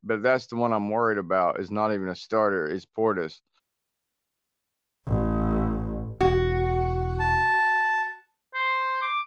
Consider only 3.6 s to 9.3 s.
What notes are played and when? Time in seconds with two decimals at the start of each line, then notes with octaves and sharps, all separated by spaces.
5.07 A1
6.21 E1 F#4
7.19 A5
8.54 C5
9.02 D6